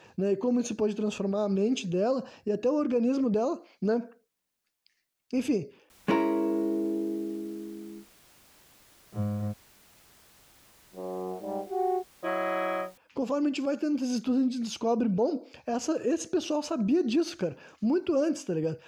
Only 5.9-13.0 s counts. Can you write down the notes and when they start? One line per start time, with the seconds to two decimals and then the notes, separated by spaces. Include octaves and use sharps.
6.08 G#3 C#4 E4 A#4
9.14 G#2
10.94 F#2 F#3
11.40 G#2 G3
11.68 F#4 G4 F#5
12.23 F#3 E4 D#5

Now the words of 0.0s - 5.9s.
né, e como isso pode transformar a mente dela e até o organismo dela, né. Enfim,